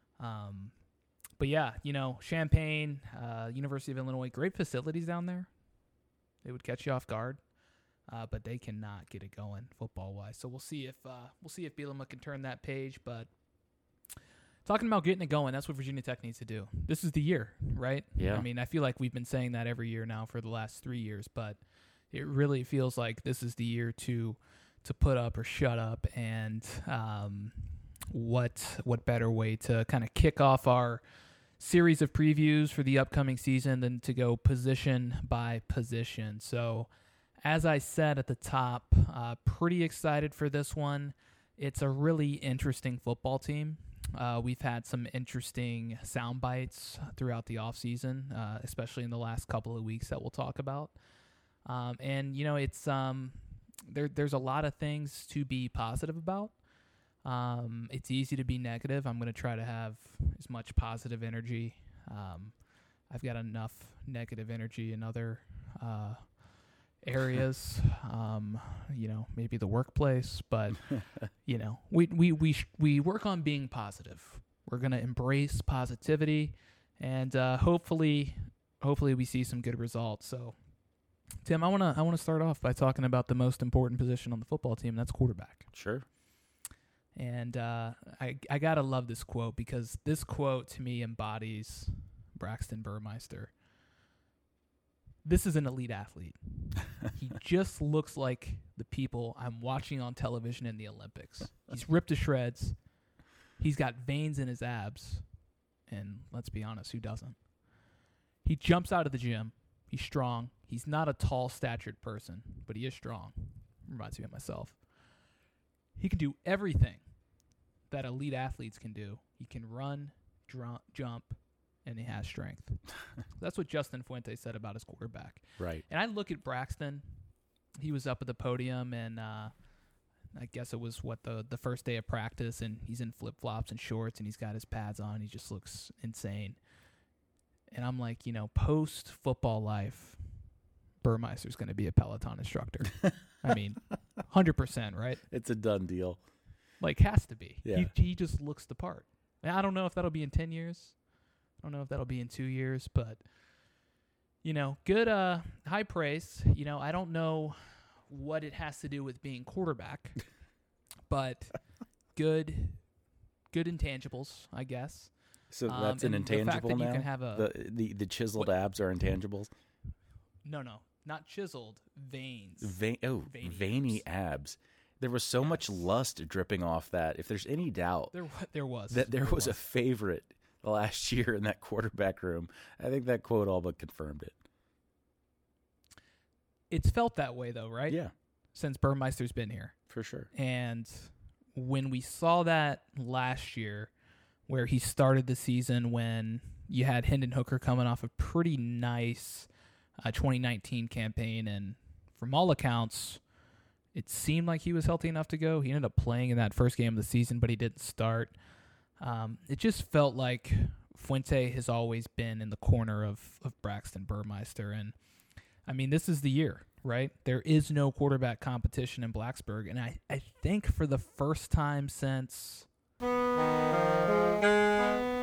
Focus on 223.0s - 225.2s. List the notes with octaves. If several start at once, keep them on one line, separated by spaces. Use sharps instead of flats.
B3
D#3
F3
G#3
G#3
B3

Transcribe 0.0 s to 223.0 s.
Um, but yeah, you know, Champaign, uh, University of Illinois, great facilities down there. They would catch you off guard, uh, but they cannot get it going football wise. So we'll see if uh, we'll see if Bielema can turn that page. But talking about getting it going, that's what Virginia Tech needs to do. This is the year, right? Yeah. I mean, I feel like we've been saying that every year now for the last three years, but it really feels like this is the year to to put up or shut up. And um, what what better way to kind of kick off our series of previews for the upcoming season than to go position by position. So, as I said at the top, uh, pretty excited for this one. It's a really interesting football team. Uh, we've had some interesting sound bites throughout the offseason, uh, especially in the last couple of weeks that we'll talk about. Um, and, you know, it's um, there, there's a lot of things to be positive about. Um, it's easy to be negative. I'm going to try to have as much positive energy. Um, I've got enough negative energy in other uh, areas. Um, you know, maybe the workplace, but you know, we we we sh- we work on being positive. We're going to embrace positivity, and uh, hopefully, hopefully, we see some good results. So. Tim, I want to I want to start off by talking about the most important position on the football team. That's quarterback. Sure. And uh, I I gotta love this quote because this quote to me embodies Braxton Burmeister. This is an elite athlete. he just looks like the people I'm watching on television in the Olympics. He's ripped to shreds. He's got veins in his abs, and let's be honest, who doesn't? He jumps out of the gym. He's strong. He's not a tall, statured person, but he is strong. Reminds me of myself. He can do everything that elite athletes can do. He can run, dr- jump, and he has strength. That's what Justin Fuente said about his quarterback. Right. And I look at Braxton. He was up at the podium, and uh, I guess it was what the the first day of practice, and he's in flip flops and shorts, and he's got his pads on. He just looks insane. And I'm like, you know, post football life, Burmeister's going to be a Peloton instructor. I mean, hundred percent, right? It's a done deal. Like, has to be. Yeah. He, he just looks the part. And I don't know if that'll be in 10 years. I don't know if that'll be in two years, but, you know, good, uh, high praise. You know, I don't know what it has to do with being quarterback, but good, good intangibles, I guess. So Um, that's an the fact intangible now. have a- the, the the chiseled What- abs are intangibles. No, no, not chiseled, veins. Ve- oh, Veiny veiny, abs. There was so much lust dripping off that. If there's any doubt There, there was. that there was a favorite last year in that quarterback room, I think that quote all but confirmed it. It's felt that way, though, right? Yeah, Since Burmeister's been here. for sure. And when we saw that last year, where he started the season when you had Hendon Hooker coming off a pretty nice uh, 2019 campaign, and from all accounts, it seemed like he was healthy enough to go. He ended up playing in that first game of the season, but he didn't start. Um, it just felt like Fuente has always been in the corner of, of Braxton Burmeister. And I mean, this is the year, right? There is no quarterback competition in Blacksburg. And I, I think for the first time since